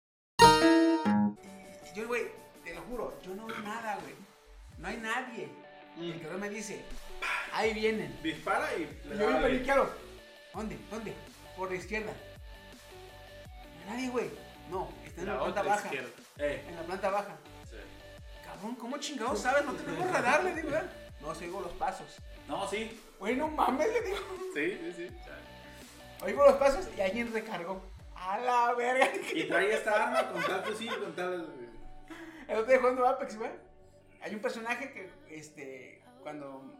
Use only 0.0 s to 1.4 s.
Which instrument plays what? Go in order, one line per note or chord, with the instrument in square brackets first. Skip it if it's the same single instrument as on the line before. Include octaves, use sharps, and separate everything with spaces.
[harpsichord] D#4 A#4 A#5
[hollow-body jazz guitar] E4
G#2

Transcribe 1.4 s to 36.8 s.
Y yo, güey, te lo juro, yo no veo nada, güey. No hay nadie. Y el cabrón me dice, ahí vienen. Dispara y le yo da la paniqueado. ¿Dónde? ¿Dónde? Por la izquierda. No hay nadie, güey. No, está en la, La planta otra baja. izquierda. Eh, En la planta baja. sí. Cabrón, ¿cómo chingados sabes? No tenemos radar, le digo, ¿verdad? No, si oigo los pasos. No, sí. Güey, no mames, le digo. Sí, sí, sí. Oigo los pasos y alguien recargó. A la verga. Y trae esta arma con tal fusil, con tal. El otro día jugando Apex, güey. Hay un personaje que, este, cuando